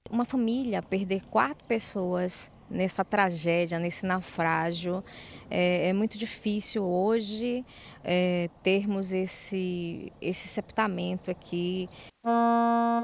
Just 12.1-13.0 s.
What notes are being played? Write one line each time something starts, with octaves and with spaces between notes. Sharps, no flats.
A#3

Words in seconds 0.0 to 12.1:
Uma família perder quatro pessoas nessa tragédia, nesse naufrágio, é, é muito difícil hoje é, termos esse, esse septamento aqui